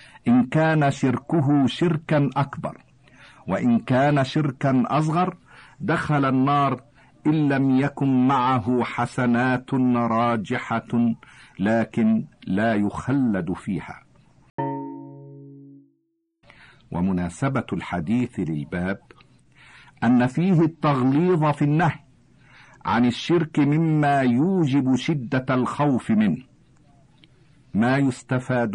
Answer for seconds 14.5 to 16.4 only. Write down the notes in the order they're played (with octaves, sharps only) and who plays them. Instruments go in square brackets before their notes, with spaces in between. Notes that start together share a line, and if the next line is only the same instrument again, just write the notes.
[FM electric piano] C#3 [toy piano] E4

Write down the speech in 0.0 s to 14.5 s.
إن كان شركه شركا أكبر. وإن كان شركا أصغر دخل النار إن لم يكن معه حسنات راجحة لكن لا يخلد فيها.